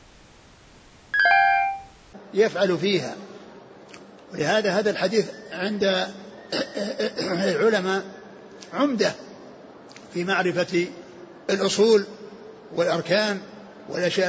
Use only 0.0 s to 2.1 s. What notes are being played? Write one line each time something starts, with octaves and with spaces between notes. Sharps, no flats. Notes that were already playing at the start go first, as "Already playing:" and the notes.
G#6
G6
F5
G5